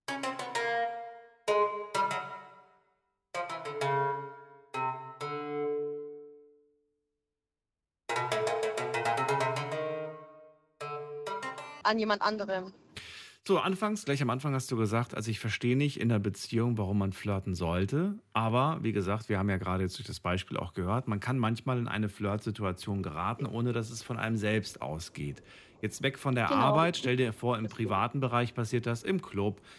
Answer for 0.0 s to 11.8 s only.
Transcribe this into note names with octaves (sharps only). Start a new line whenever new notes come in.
C#4
C4
B3
A#3
G#3
G3
F#3
F3
E3
D3
C#3
C3
D3
A#2
B2
A2
A#2
A2
B2
A#2
A#2
C3
C#3
C3
D3
D#3
D3
G3
C4
D4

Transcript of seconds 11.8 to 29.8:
an jemand anderem. So, anfangs, gleich am Anfang hast du gesagt, also ich verstehe nicht in der Beziehung, warum man flirten sollte. Aber wie gesagt, wir haben ja gerade jetzt durch das Beispiel auch gehört, man kann manchmal in eine Flirtsituation geraten, ohne dass es von einem selbst ausgeht. Jetzt weg von der Genau. Arbeit, stell dir vor, im privaten Bereich passiert das, im Club,